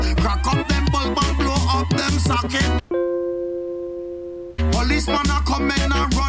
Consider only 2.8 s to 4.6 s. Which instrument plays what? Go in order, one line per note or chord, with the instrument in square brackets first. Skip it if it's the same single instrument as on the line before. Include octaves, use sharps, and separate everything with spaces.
[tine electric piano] F4 C5